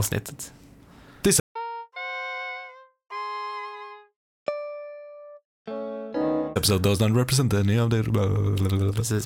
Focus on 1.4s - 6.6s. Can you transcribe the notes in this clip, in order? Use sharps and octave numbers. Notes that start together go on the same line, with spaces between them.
A#4
C5 F#5
G#4 C6
D5
A3 C#4
D2 D#3 B3 C#4 D#4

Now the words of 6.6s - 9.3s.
episode does not represent any of the... Precis,